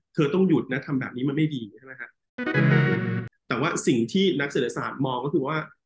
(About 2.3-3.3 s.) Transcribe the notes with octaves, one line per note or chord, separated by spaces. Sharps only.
B3
D#4 F#4
C#3 E3 G#3 G#4 B4
F#4 A#4
A#2 F#3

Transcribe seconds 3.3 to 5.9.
แต่ว่าสิ่งที่นักเศรษฐศาสตร์มองก็คือว่า